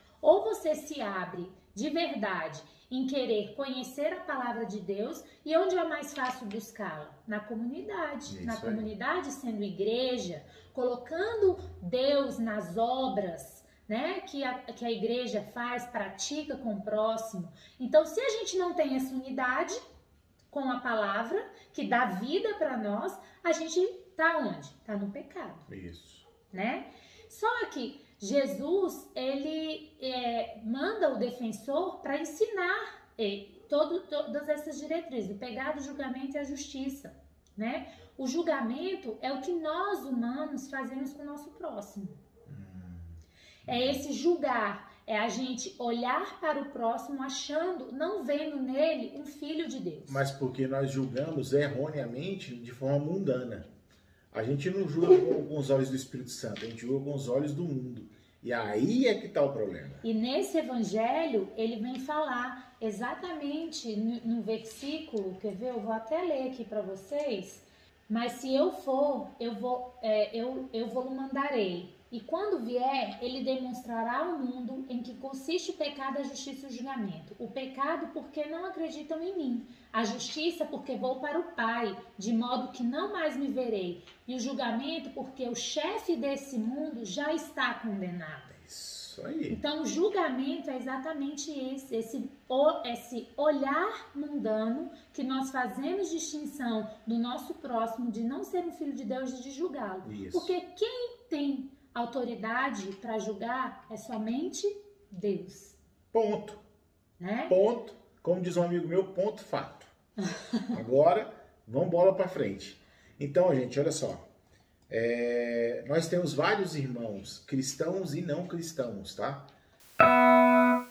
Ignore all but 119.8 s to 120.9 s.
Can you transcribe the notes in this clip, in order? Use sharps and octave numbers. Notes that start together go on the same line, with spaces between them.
B3 E5